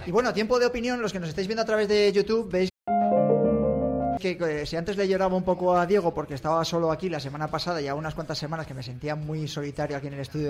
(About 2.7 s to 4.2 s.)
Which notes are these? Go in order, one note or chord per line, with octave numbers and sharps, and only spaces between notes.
G#3 F5
D#5
C5
D3 D5
A#4
D2 D5
C5
C4
D5
A#3 F5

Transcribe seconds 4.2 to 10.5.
que eh, si antes le lloraba un poco a Diego porque estaba solo aquí la semana pasada, ya unas cuantas semanas que me sentía muy solitario aquí en el estudio